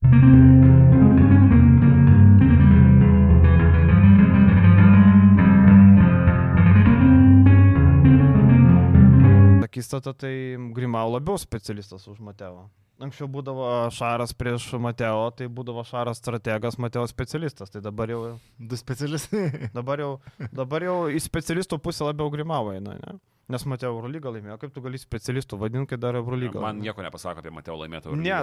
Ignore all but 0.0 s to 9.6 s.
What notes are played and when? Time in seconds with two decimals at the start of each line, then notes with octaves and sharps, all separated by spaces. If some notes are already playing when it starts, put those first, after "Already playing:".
0.02 E2 C3
0.12 A#3
0.22 C4
0.33 E2 C3
0.62 E2 C3
0.91 F2 C#3 C4
1.02 G#3
1.11 C4
1.21 G2 C#4
1.31 C#4
1.42 C4
1.51 E2 C3 A#3
1.81 F2 C#3 A#3
2.10 G2
2.40 E2 C#3 C4
2.50 A#3
2.60 G3
2.70 E2 C3
3.00 E2 C#3
3.29 E2 C3 F3
3.44 E3
3.59 E2 C#3 E3
3.74 E3
3.88 G2 F3
4.03 G3
4.15 G3
4.18 F2 C3 G#3
4.34 G3
4.48 G2 E3
4.57 G3
4.64 F3
4.77 G2 F3
4.93 G#3
5.07 G2
5.37 F2 C#3 G3
5.67 G2
5.96 F2 C3 F3
6.27 F2 C3
6.56 G2 E3
6.66 F3
6.75 G#3
6.86 F2 C#3 A#3
7.00 C4
7.16 G2
7.46 G2 C#4
7.74 E2 C#3
8.04 F2 C#3 C4
8.20 C#4
8.34 F2 C3 G#3
8.49 A#3
8.64 F2 C3 F3
8.94 E2 C3 G3
9.13 C4
9.23 G2 C#4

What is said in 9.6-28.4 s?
akistatą, tai Grimau labiau specialistas už Mateo. Anksčiau būdavo Šaras prieš Mateo, tai būdavo Šaras strategas, Mateo specialistas. Tai dabar jau, Du specialistai. dabar jau, dabar jau į specialistų pusę labiau Grimau eina, ne? Nes Mateo Eurolygą laimėjo, kaip tu gali specialistų vadinti, kai dar Eurolygą. Man nieko nepasako apie Mateo laimėtą. Ne,